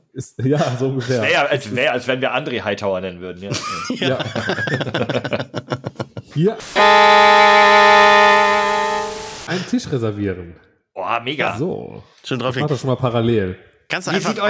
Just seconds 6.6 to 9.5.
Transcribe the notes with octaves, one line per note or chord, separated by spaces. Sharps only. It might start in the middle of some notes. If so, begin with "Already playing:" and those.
G#3 A4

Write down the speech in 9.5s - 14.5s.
einen Tisch reservieren. Oh, mega. So. Schön Mach draufklicken. das schon mal parallel. Kannst du Wie einfach, sieht euer